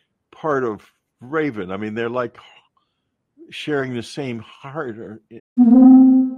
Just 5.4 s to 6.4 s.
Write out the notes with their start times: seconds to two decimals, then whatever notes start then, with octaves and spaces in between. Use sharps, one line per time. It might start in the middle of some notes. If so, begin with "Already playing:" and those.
5.57 B3
5.65 A#3
5.72 C4